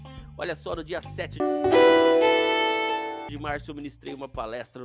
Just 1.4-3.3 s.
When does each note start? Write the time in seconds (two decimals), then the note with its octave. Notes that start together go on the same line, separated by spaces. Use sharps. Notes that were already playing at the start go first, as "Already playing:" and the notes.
Already playing: D4 F#4
1.64 F#4
1.71 E4 G4 B4
2.21 A4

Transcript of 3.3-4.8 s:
de março eu ministrei uma palestra